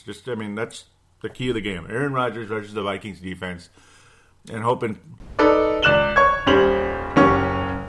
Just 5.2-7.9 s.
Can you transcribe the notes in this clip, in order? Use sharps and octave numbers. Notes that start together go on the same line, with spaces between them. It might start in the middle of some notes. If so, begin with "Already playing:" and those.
D#4 A4 B4 D5
C#2 D5 F#6 E7 F#7 G7
C#5 C#6 G#6
D#1 G3 C#4 C5 F7 F#7
F#1 F#3 C#4 G4 C#6 F6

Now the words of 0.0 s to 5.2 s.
Just I mean that's the key of the game. Aaron Rodgers rushes the Vikings defense and hoping